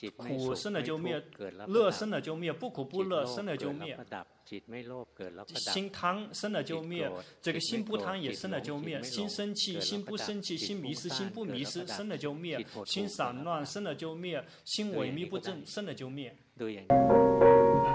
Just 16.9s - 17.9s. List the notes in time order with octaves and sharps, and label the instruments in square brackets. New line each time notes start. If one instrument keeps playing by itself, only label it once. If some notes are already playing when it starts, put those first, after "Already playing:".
Already playing: [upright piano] C2 C3 C#5 F5
G3 A#4 C#5
C3 A#4 C#5
C#3